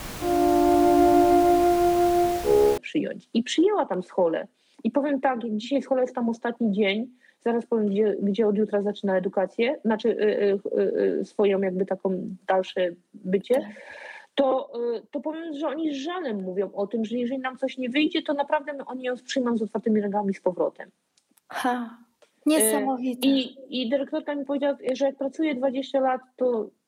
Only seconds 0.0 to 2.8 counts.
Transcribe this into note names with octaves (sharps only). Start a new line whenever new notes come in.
D4 F4
C#2 G#4